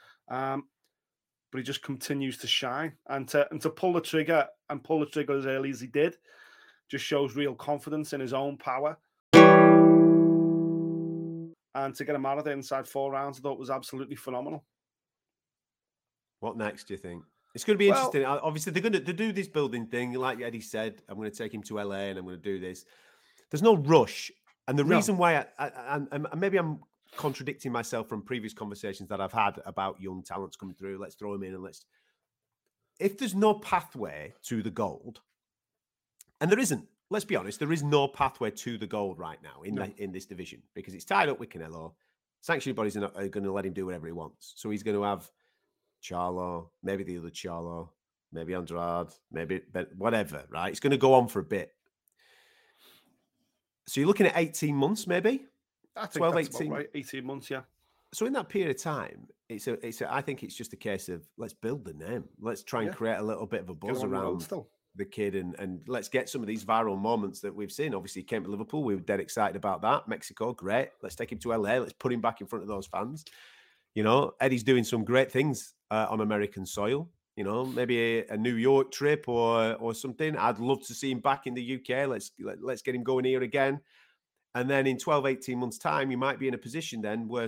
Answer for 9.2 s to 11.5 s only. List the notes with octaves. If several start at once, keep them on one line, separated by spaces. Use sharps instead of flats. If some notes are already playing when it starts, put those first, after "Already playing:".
E3 G3 C#5